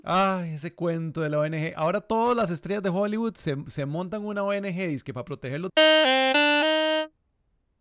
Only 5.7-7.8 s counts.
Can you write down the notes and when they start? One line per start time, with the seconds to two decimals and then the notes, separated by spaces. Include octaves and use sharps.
5.77 D#4
6.05 C4
6.34 D4
6.62 D#4